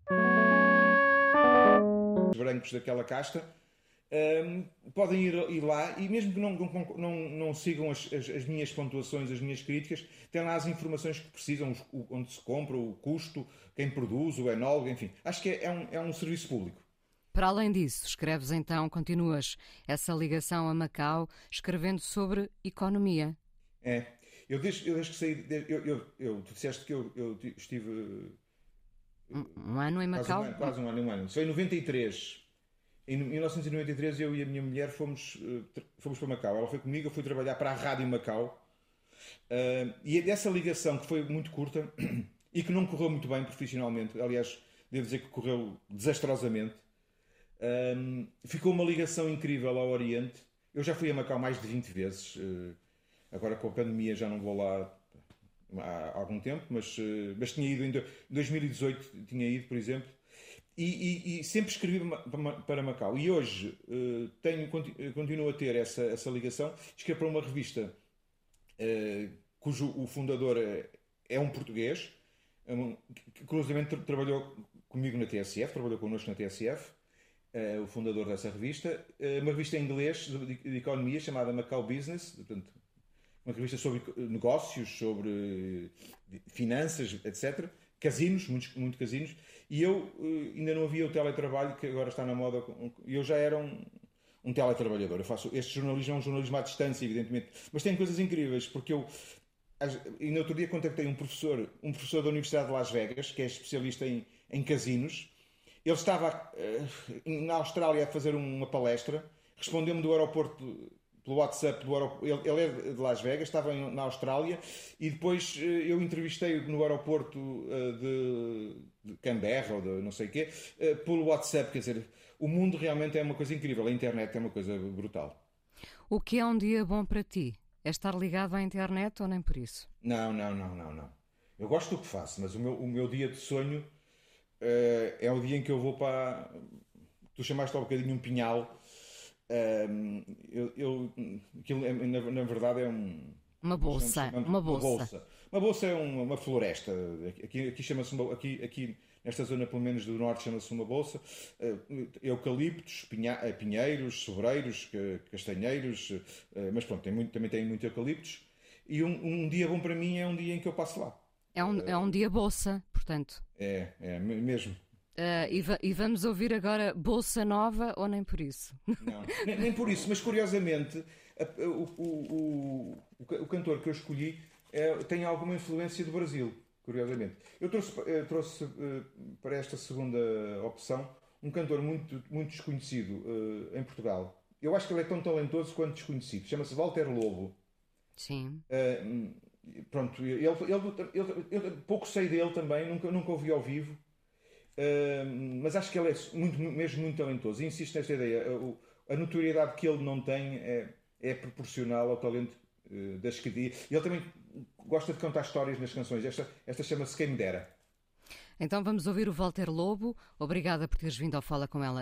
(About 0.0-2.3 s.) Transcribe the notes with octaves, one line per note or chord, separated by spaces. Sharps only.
F#3 C#5
A3
B3
A3
C#4
D4 D5
B3
B3
G#3
F#3